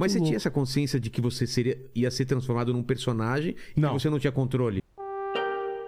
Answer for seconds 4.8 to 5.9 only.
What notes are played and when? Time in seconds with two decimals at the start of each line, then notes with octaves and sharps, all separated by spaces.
4.99 G4
5.35 A#4 G5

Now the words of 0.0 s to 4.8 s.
Mas você louco. tinha essa consciência de que você seria, ia ser transformado num personagem e Não. que você não tinha controle?